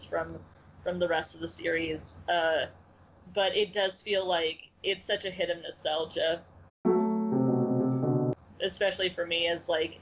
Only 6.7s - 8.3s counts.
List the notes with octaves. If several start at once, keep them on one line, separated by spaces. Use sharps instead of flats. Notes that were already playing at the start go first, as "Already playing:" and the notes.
F#3 A3
C3
B2
C3
C3
B2 D3